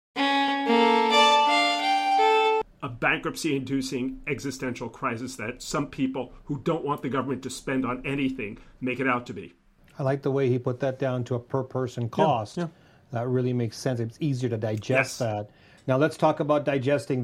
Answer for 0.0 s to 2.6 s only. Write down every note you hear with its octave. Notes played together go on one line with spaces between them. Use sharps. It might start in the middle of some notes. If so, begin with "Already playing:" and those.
C#4
A#3 A4
D5 A5
D4 F5
G5
A4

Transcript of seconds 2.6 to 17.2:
a bankruptcy inducing existential crisis that some people who don't want the government to spend on anything make it out to be. I like the way he put that down to a per person cost. Yeah, yeah. That really makes sense. It's easier to digest yes. that. Now let's talk about digesting